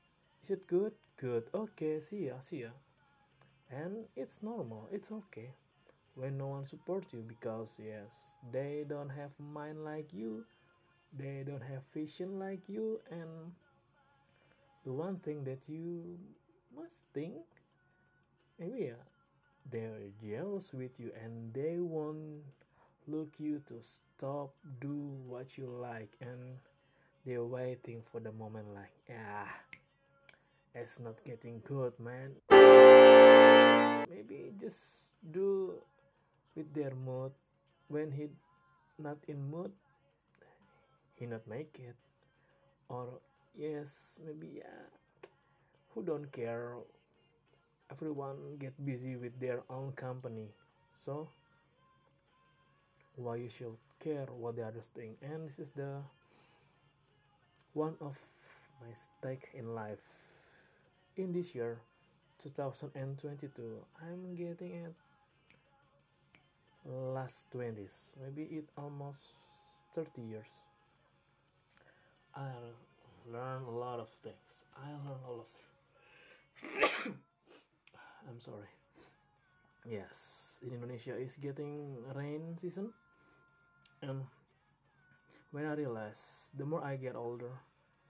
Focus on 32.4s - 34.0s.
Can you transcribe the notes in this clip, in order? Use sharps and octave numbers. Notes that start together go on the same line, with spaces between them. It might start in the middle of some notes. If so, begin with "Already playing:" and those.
A#2 D4 G4 A4 C5